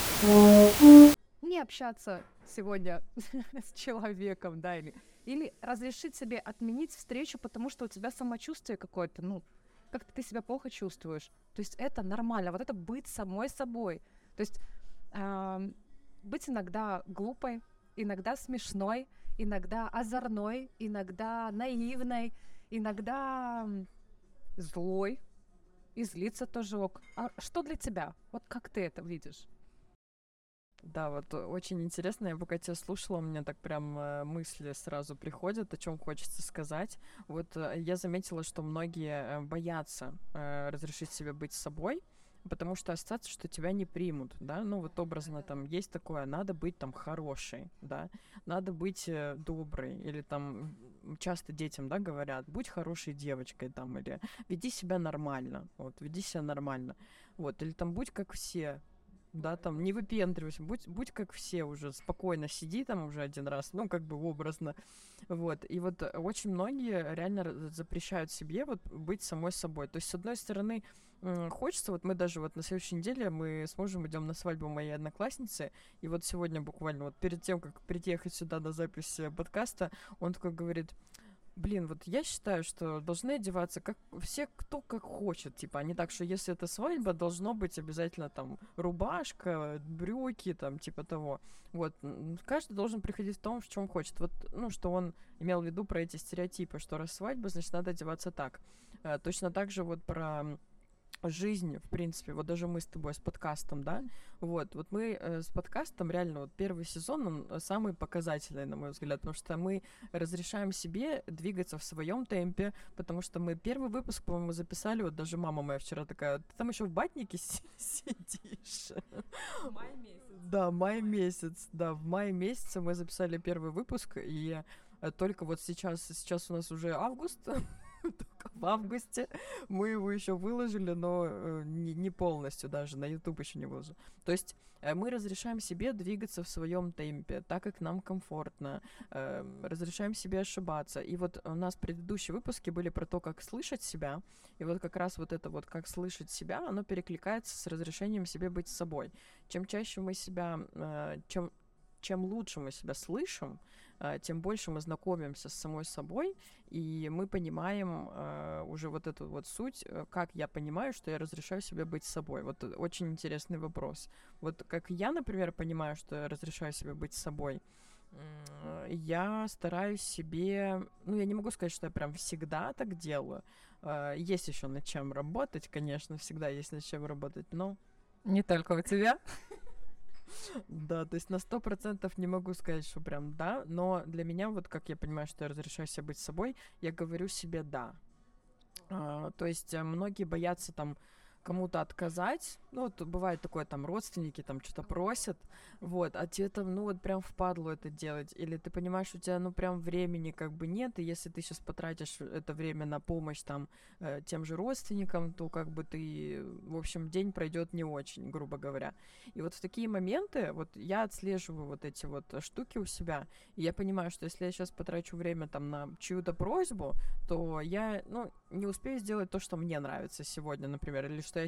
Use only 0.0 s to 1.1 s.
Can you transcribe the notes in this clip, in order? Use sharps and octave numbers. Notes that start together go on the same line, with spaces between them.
G#3
D4